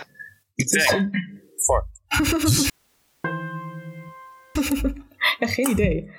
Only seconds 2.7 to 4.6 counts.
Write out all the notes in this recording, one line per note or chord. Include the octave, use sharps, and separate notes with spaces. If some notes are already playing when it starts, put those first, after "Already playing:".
D#3 E3 C5